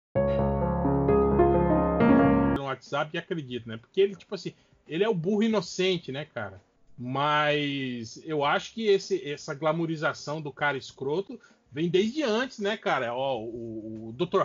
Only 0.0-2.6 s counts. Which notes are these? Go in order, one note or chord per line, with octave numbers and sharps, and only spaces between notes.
C#2 C#5
C#2
F3
C#3
C#2 G#4
C#2
F4
F3
D#4
C#3
C#2 A#3
C#4
A#3
C#2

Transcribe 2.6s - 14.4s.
no WhatsApp e acredita, né? Porque ele, tipo assim, ele é o burro inocente, né, cara? Mas eu acho que esse, essa glamorização do cara escroto vem desde antes, né, cara? Ó, o, o Dr.